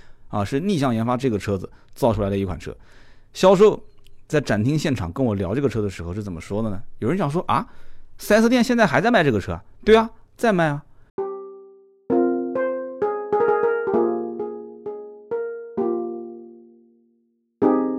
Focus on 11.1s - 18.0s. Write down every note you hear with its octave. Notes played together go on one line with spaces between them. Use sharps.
G4
C4 F4 A#4
C5
G#4
G#4
A#4
G#4
A#4
G4
A#3 F4 G#4
G#4
G#4
A#4
A#3 F4 G4
C4 D#4 G4 G#4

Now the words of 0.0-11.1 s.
啊，是逆向研发这个车子造出来的一款车。销售在展厅现场跟我聊这个车的时候是怎么说的呢？有人讲说啊，4S 店现在还在卖这个车？对啊，在卖啊。